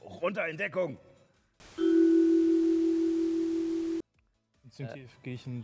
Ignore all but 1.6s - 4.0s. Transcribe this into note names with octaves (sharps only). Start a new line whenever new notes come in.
E4 F#4